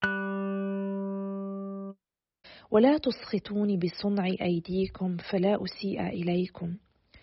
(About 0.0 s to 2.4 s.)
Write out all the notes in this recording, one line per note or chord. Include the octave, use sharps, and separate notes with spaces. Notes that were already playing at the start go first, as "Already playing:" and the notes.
G3 F#6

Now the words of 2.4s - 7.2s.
ولا تسخطوني بصنع أيديكم فلا أسيء إليكم.